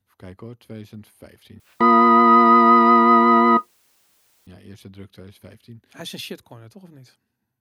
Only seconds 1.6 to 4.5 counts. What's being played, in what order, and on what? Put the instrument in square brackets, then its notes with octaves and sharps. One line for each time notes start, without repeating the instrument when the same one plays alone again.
[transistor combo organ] A#3 F4 B5 [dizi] D#6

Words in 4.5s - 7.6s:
Ja, eerste druk 2015. Hij is een shitcoiner, toch of niet?